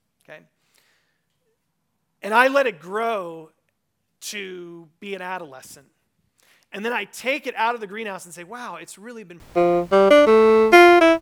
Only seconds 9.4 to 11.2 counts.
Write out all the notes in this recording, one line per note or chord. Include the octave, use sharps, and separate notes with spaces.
F3
G3
D4
A3
F4
E4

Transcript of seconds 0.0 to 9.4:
okay, and I let it grow to be an adolescent. And then I take it out of the greenhouse and say, wow, it's really been